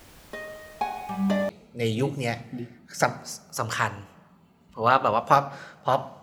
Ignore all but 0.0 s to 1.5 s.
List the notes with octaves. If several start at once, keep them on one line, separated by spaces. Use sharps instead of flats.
D#5
F#5 G#5
G3
D4 D5 D#5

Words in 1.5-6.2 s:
ในยุคเนี้ยสำสำคัญเพราะว่าแบบว่าเพราะเพราะ